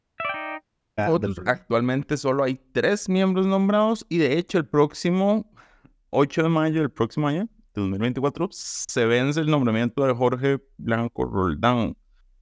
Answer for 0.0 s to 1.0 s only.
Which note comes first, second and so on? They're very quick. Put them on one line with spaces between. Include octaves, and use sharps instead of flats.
E5 D5 G5 D#4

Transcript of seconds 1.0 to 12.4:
Actualmente solo hay tres miembros nombrados y de hecho el próximo 8 de mayo, el próximo año, de 2024, se vence el nombramiento de Jorge Blanco Roldán.